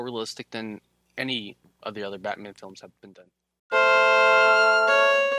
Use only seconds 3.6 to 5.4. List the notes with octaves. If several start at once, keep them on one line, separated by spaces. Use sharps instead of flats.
A3 C5 F6
C#5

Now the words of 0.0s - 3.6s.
realistic than any of the other Batman films have been done.